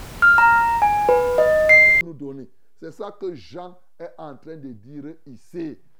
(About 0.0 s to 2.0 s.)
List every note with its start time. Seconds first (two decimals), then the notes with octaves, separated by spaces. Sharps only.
0.22 F6
0.38 A#5
0.82 G#5
1.09 B4
1.38 D#5
1.69 C7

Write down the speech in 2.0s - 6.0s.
nous donner. C'est ça que Jean est en train de dire ici.